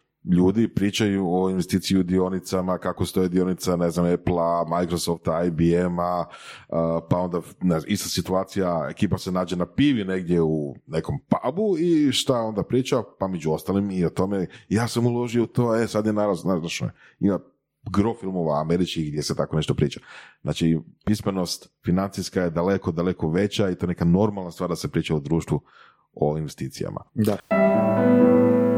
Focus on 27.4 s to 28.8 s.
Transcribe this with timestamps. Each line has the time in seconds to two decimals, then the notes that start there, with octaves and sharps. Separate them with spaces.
27.51 G3 E5
27.74 A2
27.97 B3
28.20 A2